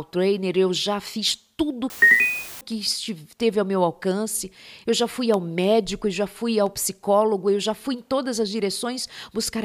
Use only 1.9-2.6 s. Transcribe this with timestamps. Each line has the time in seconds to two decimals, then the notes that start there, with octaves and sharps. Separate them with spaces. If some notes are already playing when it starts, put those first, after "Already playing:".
2.02 A#6
2.11 B6
2.20 D#7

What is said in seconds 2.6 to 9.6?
que esteve ao meu alcance, eu já fui ao médico, eu já fui ao psicólogo, eu já fui em todas as direções buscar